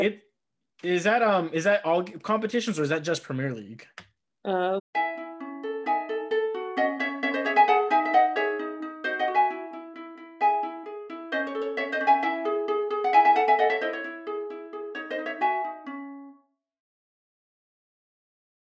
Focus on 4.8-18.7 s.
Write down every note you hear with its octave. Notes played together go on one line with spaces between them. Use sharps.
E4 E5 G#5
E4
C#4
A4
D#4 E5 G#5
A4
A4
F#4
C#4 D#5 F#5
C#4 C#5 E5
C#4 C#5 E5
C5 D#5
G#4 C#5 E5
E5 G#5
G#4 F#5 A5
D#4 E5 G#5
E5
D#4 D#5 F#5
G#4 C#5 E5
D#4
D#4
F#4 C5 D#5
D#5 F#5
F#4
E5 G#5
E4
E4
E4
E4
G#4 E5 G#5
E4
G#4
E4
C#4 C5 D#5
C#5
A4
C#5
C#4 C#5 E5
C5 D#5
C#4
E5 G#5
E4 E5 G#5
G#4
G#4
G#4
F#5
E4 E5 G#5
E5 G#5
A4 F#5 A5
E5 G#5
A4 D#5 F#5
C#5 E5
E4 C5 D#5
C#5
E4
G#4
E4
G#4
D#4 C#5
C5 D#5
D#4
C#5 E5
F#4 E5 G#5
D#4
C#4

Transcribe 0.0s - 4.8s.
it is that um is that all competitions or is that just Premier League? Uh,